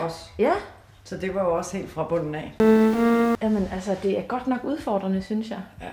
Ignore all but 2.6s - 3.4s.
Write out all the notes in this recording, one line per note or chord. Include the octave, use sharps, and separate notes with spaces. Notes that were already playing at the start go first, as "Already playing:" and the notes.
Already playing: A3
A#3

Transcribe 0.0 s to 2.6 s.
Også. Ja. Så det var jo også helt fra bunden af.